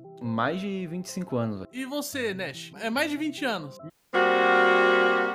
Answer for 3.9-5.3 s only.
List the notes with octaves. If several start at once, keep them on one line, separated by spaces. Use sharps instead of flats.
G3 A#3 C4 F#4